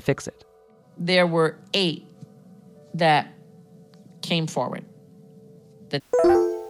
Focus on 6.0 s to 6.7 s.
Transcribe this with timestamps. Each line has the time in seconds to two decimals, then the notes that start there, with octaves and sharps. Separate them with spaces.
6.13 B4
6.19 E5
6.24 F4
6.29 G5
6.35 A4